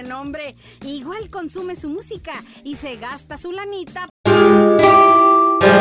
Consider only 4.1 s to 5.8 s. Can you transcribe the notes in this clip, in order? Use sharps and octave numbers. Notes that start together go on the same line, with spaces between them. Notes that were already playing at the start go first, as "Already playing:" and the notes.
G#3 F4 G4
E4 G4
F3 G3 G#3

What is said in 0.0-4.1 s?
nombre, igual consume su música y se gasta su lanita